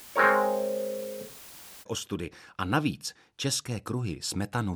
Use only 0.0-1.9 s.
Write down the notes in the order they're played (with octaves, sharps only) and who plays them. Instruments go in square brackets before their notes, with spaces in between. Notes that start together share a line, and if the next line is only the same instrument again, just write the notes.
[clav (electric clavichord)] G#3 C4 A#4 C#5